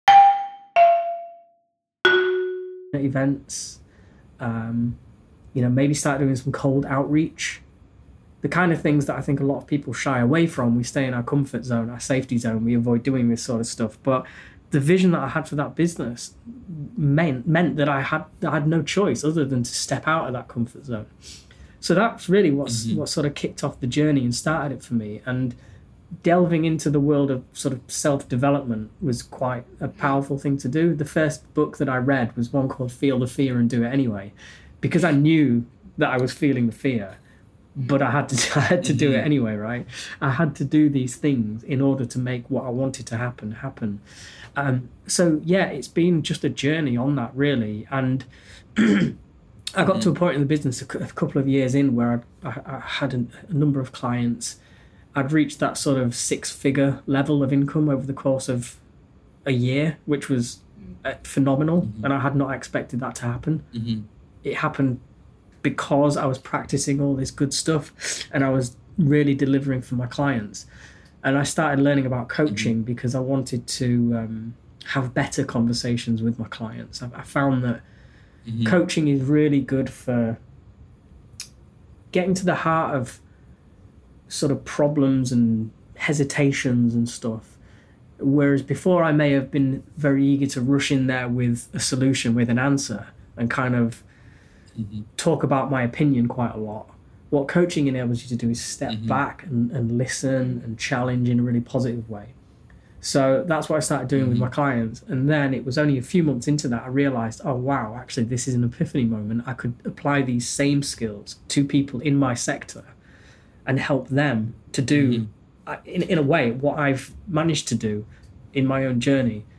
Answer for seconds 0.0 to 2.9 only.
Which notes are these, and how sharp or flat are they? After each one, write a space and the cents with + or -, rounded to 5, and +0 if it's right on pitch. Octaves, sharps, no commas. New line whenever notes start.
G5 +30
F5 -40
F#4 -5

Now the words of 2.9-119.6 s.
at events, um, you know, maybe start doing some cold outreach the kind of things that I think a lot of people shy away from. We stay in our comfort zone, our safety zone. We avoid doing this sort of stuff. But the vision that I had for that business meant meant that I had I had no choice other than to step out of that comfort zone. So that's really what's mm-hmm. what sort of kicked off the journey and started it for me. And delving into the world of sort of self development was quite a powerful thing to do. The first book that I read was one called Feel the Fear and Do It Anyway, because I knew that I was feeling the fear, but I had to I had to do it anyway, right? I had to do these things in order to make what I wanted to happen happen. Um, so yeah, it's been just a journey on that really, and. I got to a point in the business a couple of years in where I, I, I had a, a number of clients I'd reached that sort of six figure level of income over the course of a year, which was uh, phenomenal. Mm-hmm. And I had not expected that to happen. Mm-hmm. It happened because I was practicing all this good stuff and I was really delivering for my clients. And I started learning about coaching mm-hmm. because I wanted to um, have better conversations with my clients. I, I found that mm-hmm. coaching is really good for getting to the heart of sort of problems and hesitations and stuff. Whereas before, I may have been very eager to rush in there with a solution, with an answer, and kind of mm-hmm. talk about my opinion quite a lot. What coaching enables you to do is step mm-hmm. back and, and listen and challenge in a really positive way. So that's what I started doing mm-hmm. with my clients. And then it was only a few months into that I realized, oh, wow, actually, this is an epiphany moment. I could apply these same skills to people in my sector and help them to do mm-hmm. Uh, in, in a way what I've managed to do in my own journey.